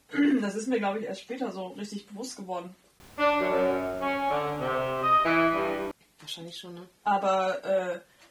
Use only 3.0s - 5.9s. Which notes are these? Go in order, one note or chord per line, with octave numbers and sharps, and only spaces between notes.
D4
F#2
F#2
C#4
D3
C3
D#5
E3
G2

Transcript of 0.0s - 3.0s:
das ist mir, glaube ich, erst später so richtig bewusst geworden.